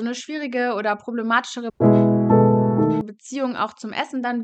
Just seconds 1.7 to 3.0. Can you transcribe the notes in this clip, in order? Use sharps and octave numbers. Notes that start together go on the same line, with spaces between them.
B2 G#3 E4
B2 G#3 A4
D#3 A3 A4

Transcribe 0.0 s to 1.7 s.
eine schwierige oder problematischere